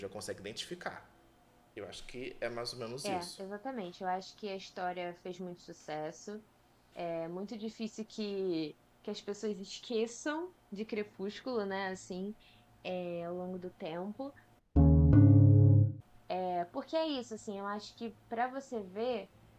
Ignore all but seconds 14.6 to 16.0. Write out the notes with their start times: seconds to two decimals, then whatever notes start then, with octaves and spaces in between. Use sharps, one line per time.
14.76 D#2 C#3
15.13 G#2 D4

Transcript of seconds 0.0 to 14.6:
Já consegue identificar. Eu acho que é mais ou menos é, isso. exatamente. Eu acho que a história fez muito sucesso. É muito difícil que, que as pessoas esqueçam de Crepúsculo, né? Assim, é, ao longo do tempo.